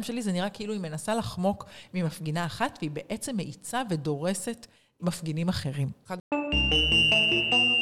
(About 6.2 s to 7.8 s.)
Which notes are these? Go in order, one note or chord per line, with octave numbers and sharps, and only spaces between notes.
D4 E7
C2 F7
D#3 F#7
A2 F7
A3 E7
A#2 E7
B3 F7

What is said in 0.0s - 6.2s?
שלי זה נראה כאילו היא מנסה לחמוק ממפגינה אחת, והיא בעצם מאיצה ודורסת מפגינים אחרים. אחד